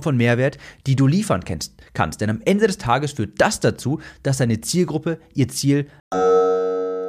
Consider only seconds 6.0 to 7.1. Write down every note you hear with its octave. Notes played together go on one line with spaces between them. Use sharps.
F#2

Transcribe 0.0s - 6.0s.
von Mehrwert, die du liefern kannst. Denn am Ende des Tages führt das dazu, dass deine Zielgruppe ihr Ziel